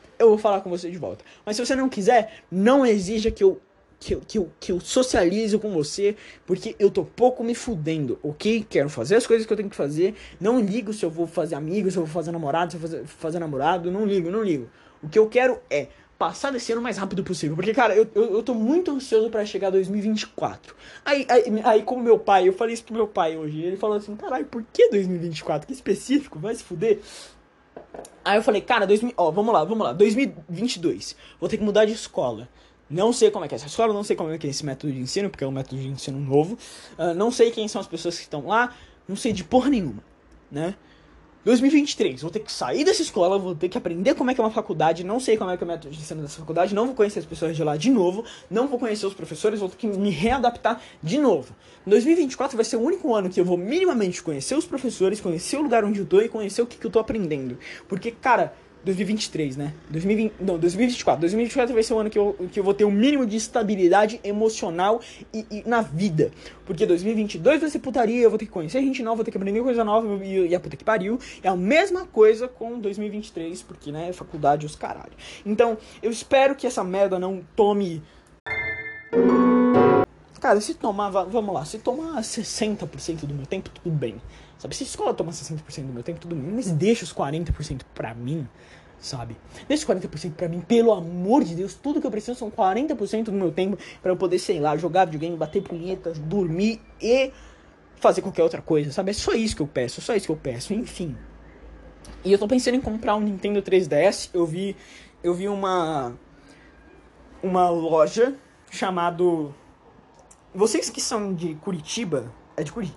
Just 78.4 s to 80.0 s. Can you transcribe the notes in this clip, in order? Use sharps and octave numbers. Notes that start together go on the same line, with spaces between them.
A6 C7
F#3 G3 B3 C4 A#4
A4 C#6
C#3 E3 F#4 G#4 A#4 C5 C#5 F#5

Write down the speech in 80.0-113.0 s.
Cara, se tomar, vamos lá, se tomar 60% do meu tempo, tudo bem. Sabe, se a escola tomar 60% do meu tempo, tudo bem. Mas deixa os 40% pra mim sabe? Deixa 40% para mim, pelo amor de Deus. Tudo que eu preciso são 40% do meu tempo para eu poder, sei lá, jogar videogame, bater punhetas, dormir e fazer qualquer outra coisa, sabe? É só isso que eu peço, é só isso que eu peço, enfim. E eu tô pensando em comprar um Nintendo 3DS. Eu vi eu vi uma uma loja chamado Vocês que são de Curitiba, é de, Curi...